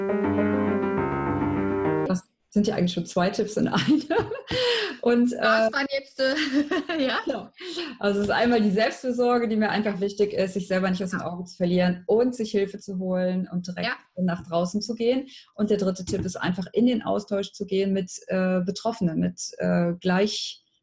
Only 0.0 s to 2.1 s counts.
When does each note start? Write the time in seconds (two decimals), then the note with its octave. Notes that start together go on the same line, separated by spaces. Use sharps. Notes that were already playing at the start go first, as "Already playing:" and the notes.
Already playing: G3
0.09 G#3
0.24 G2
0.38 G#3
0.53 C4
0.67 G3
0.82 G3
0.97 C#2
1.12 C#2
1.26 G2
1.41 G2
1.56 G3
1.70 G3
1.85 D#3